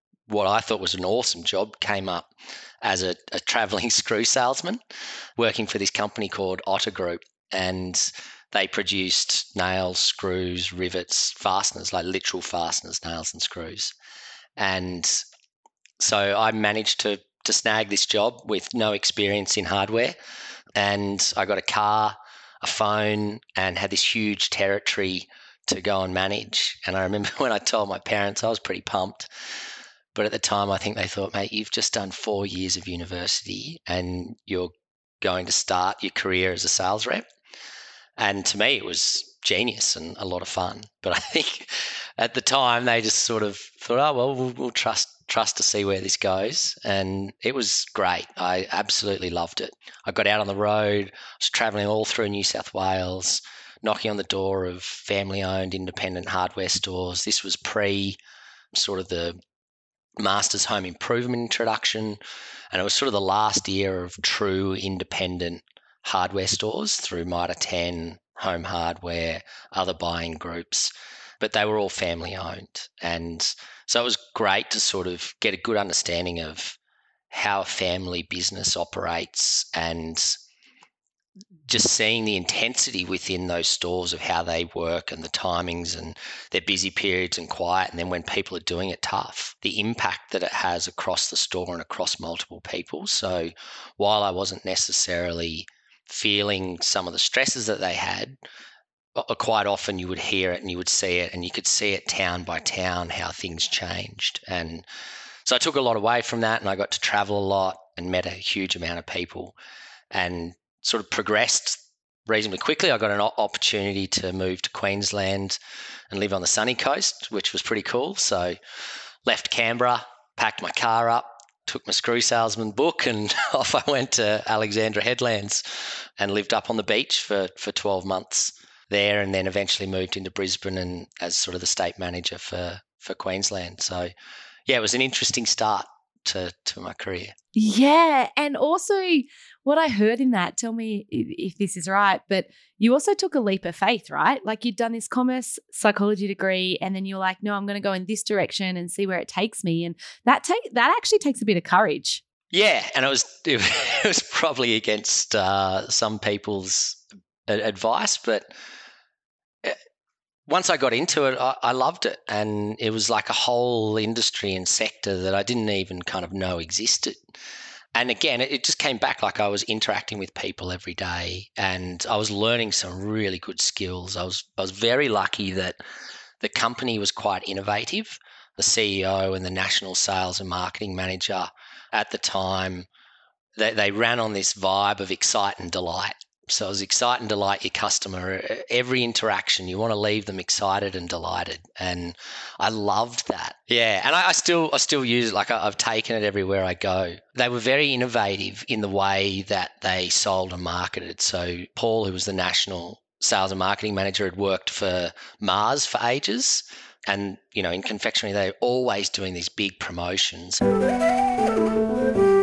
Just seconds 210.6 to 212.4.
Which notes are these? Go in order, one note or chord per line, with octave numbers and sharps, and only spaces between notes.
G3 B4
A4
B3 C5
F#5
E5
F#5
G5
F#5
A3 G5
A4
A3 E4
A4
A3
B3
C5
A3
G3 G4